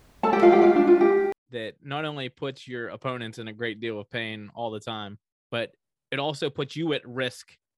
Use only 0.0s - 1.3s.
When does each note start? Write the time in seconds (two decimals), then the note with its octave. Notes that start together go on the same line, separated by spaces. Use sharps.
0.23 A4 A5
0.33 G4 G5
0.42 F4 F5
0.52 G4 G5
0.62 F4 F5
0.76 D4
0.87 F4
1.01 G4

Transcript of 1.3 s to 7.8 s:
that not only puts your opponents in a great deal of pain all the time, but it also puts you at risk